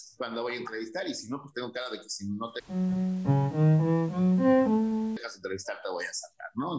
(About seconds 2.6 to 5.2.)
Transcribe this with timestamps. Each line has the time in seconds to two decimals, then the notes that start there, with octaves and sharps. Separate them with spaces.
2.68 F#3
3.26 C#3
3.55 D#3
3.83 E3
4.13 F#3
4.42 C4
4.70 A3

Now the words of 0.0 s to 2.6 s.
cuando voy a entrevistar, y si no, pues tengo cara de que si no te